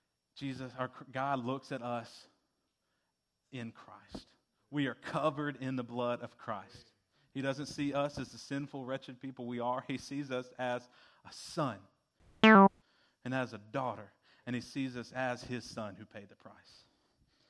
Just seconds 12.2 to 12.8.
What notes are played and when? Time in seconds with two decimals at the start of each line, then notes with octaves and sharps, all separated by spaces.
12.43 A3
12.55 G3